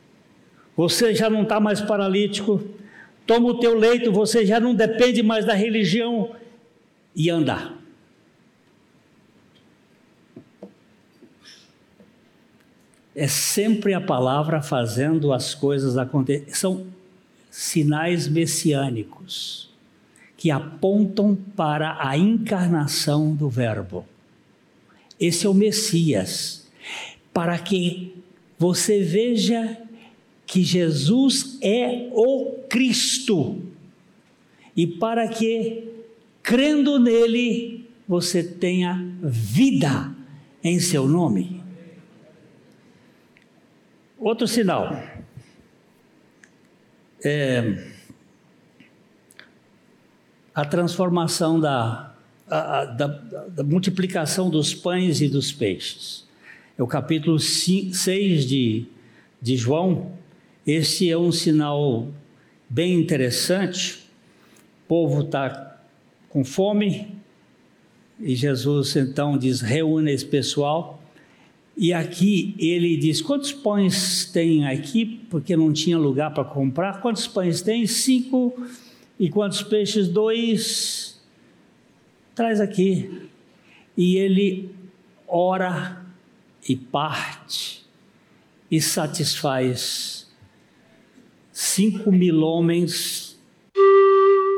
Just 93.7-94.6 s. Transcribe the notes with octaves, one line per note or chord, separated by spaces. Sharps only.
G4